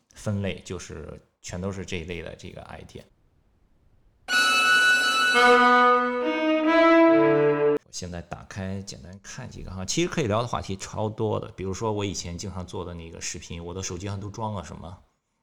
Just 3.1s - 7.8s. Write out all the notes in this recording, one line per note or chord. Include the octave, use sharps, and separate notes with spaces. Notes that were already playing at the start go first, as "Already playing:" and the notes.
E6 F#6
B3
D#4
E4
D3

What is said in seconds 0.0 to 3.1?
分类，就是。全都是这一类的这个 idea。